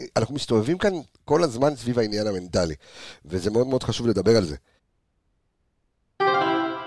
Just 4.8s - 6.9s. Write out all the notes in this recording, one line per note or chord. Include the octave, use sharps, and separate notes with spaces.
G4
C5
F5
E4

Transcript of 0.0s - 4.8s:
אנחנו מסתובבים כאן כל הזמן סביב העניין המנטלי, וזה מאוד מאוד חשוב לדבר על זה,